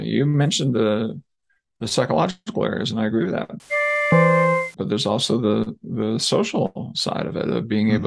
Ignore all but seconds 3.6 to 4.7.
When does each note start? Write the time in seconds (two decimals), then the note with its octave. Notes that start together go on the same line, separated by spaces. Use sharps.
3.71 D5 C7
4.12 E3 C5